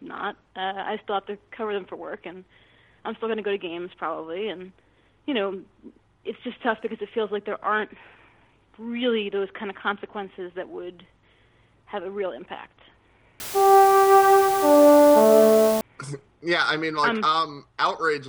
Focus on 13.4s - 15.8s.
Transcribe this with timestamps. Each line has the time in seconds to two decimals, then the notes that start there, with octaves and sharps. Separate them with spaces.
13.56 G4
14.63 D4
15.16 A3